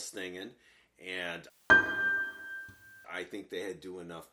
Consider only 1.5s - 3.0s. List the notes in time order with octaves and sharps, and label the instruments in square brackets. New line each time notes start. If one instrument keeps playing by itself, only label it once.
[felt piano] G6